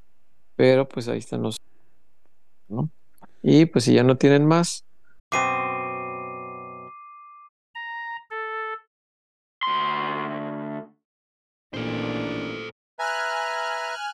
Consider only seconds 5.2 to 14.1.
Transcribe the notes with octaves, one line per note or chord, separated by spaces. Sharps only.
F#2 B2 C4 D6 C7 D#7
A#5
A4
D2 C6
A1 A#2 D#3 D4 A4 C5
B4 E5 G#5 A#5 F6 F#6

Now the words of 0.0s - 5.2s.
Pero pues ahí están los, ¿no? Y pues si ya no tienen más,